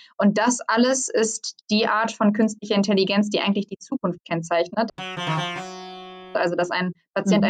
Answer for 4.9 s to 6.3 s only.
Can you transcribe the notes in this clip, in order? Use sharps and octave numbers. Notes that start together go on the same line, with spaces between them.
F#3
F3
D#3
F3
F#3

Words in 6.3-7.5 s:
Also, dass ein Patient mhm.